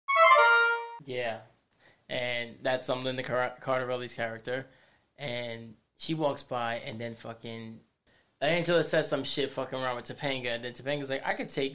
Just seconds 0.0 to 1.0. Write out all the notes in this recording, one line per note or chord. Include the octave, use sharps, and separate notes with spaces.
C#6
E5
C6
D5
A#4